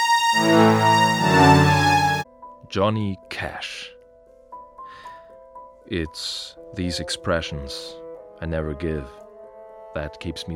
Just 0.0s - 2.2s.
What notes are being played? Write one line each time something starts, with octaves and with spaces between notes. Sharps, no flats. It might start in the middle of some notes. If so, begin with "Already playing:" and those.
Already playing: A#5
A2 E3
A#5
F#2 D3 A5
G#5